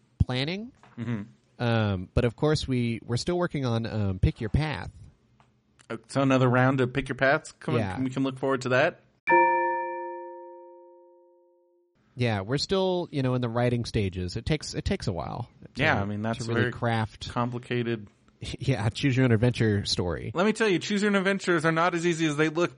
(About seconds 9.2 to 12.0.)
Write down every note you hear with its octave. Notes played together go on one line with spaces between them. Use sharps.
F4 C5 A#5 A6 D7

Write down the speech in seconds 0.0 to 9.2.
planning. Mm-hmm. Um, but of course, we we're still working on um, pick your path. Uh, So another round of pick your paths coming, Yeah. we can look forward to that.